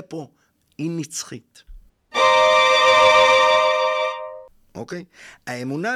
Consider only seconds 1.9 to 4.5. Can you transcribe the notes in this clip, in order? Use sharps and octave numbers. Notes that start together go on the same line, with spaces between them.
C5 D#5 A#5 D6